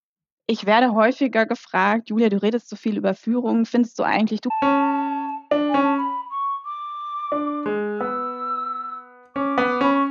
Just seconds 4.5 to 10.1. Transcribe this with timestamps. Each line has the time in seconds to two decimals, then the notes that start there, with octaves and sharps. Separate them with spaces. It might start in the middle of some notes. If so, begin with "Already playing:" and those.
Already playing: A5
4.62 C#4
5.51 D4
5.70 C#4 G#5
5.83 A5
5.98 B5
6.31 C#6
6.65 D6
7.32 D4
7.66 G#3
8.00 B3 E6
9.35 C#4 D6
9.58 B3
9.81 C#4 B5
9.93 C#6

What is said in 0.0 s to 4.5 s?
Ich werde häufiger gefragt, Julia, du redest so viel über Führung, findest du eigentlich, du